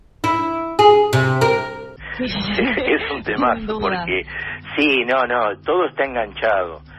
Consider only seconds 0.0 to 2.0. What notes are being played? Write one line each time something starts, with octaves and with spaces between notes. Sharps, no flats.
E4
G#4
C3
A#4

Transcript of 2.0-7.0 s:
es un temazo porque sí, no, no, todo está enganchado.